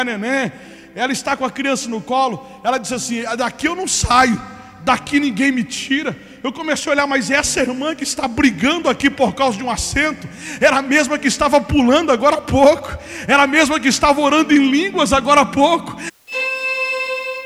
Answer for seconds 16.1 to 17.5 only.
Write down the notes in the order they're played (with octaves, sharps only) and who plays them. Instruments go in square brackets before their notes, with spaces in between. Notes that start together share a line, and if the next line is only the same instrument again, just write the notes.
[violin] C5 E7